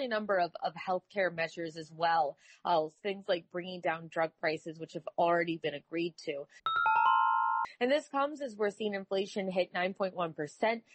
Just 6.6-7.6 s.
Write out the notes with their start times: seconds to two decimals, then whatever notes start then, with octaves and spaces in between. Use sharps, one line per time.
6.66 E6
6.76 F6
6.86 A5
6.96 A#5
7.06 C6